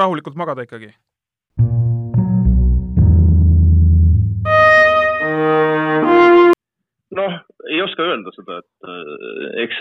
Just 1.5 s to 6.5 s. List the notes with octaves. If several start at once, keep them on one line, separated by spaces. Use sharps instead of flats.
A#2
F#3
B1
E2 G#2 D#3 F#3
D#5
D#3
F4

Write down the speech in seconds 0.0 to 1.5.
rahulikult magada ikkagi?